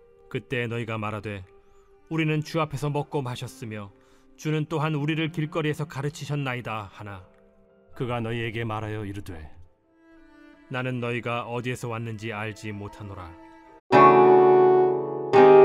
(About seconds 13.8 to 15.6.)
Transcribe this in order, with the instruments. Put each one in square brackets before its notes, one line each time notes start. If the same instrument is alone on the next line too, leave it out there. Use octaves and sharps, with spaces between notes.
[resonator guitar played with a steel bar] C#3 E3 A3 D4 [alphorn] F#4
[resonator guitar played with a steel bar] D#3 G#3 C4 [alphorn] G4